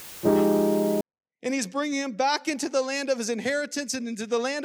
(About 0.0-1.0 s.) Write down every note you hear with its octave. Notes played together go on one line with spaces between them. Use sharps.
F3 G#3 D#4 G4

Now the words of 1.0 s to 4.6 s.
and he's bringing him back into the land of his inheritance and into the land